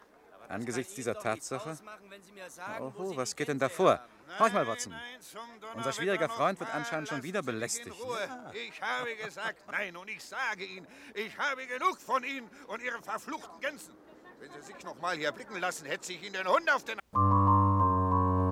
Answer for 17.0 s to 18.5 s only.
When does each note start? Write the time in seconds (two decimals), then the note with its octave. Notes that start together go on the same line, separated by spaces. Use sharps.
17.15 G2 C6 D6
17.31 B5 C#6
17.47 A#5 C6
17.80 F#2 A#5 C6
18.11 B5 C#6